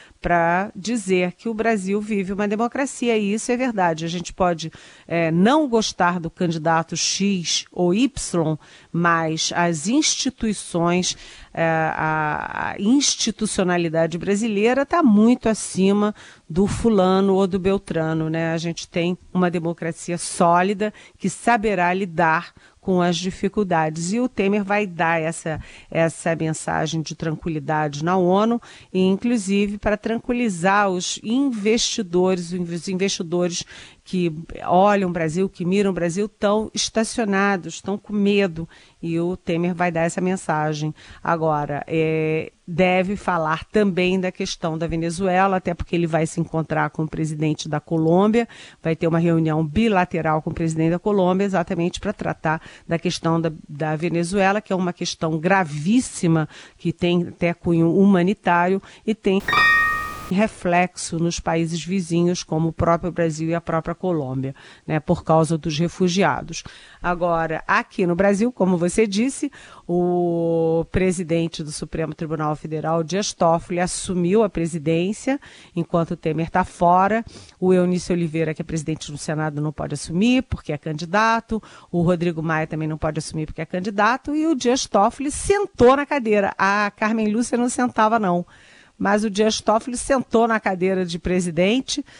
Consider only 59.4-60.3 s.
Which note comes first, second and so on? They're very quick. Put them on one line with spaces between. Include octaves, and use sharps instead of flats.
A#6 D6 D#6